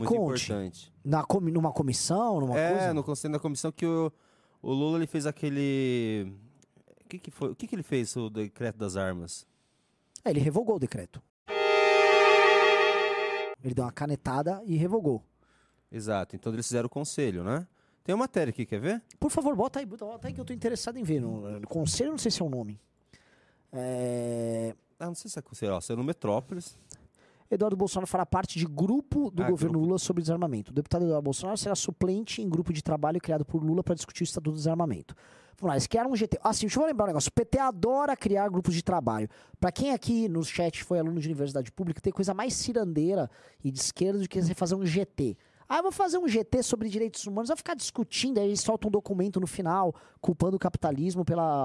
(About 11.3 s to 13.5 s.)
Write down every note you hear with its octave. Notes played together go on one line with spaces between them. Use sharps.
G4 G#4 A#4 D#5 A5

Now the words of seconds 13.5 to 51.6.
Ele deu uma canetada e revogou. Exato. Então eles fizeram o conselho, né? Tem uma matéria aqui, quer ver? Por favor, bota aí, bota aí que eu tô interessado em ver. No, no conselho, não sei se é o nome. É, Ah, não sei se é conselho, no Metrópolis. Eduardo Bolsonaro fará parte de grupo do Ah, governo grupo. Lula sobre desarmamento. O deputado Eduardo Bolsonaro será suplente em grupo de trabalho criado por Lula para discutir o Estatuto do Desarmamento. Vamos lá, eles criaram um GT. Assim, deixa eu lembrar um negócio. O PT adora criar grupos de trabalho. Para quem aqui no chat foi aluno de universidade pública, tem coisa mais cirandeira e de esquerda do que você fazer um GT. Ah, eu vou fazer um GT sobre direitos humanos, vai ficar discutindo, aí eles soltam um documento no final, culpando o capitalismo pela